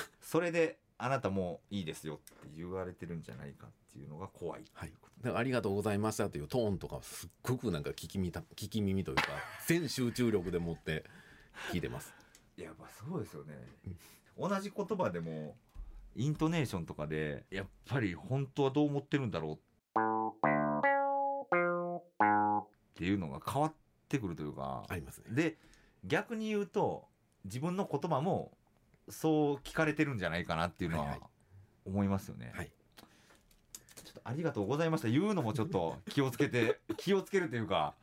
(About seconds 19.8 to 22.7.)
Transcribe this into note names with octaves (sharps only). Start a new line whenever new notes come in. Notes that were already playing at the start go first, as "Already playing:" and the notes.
A2
D2
C#4
F3
G#2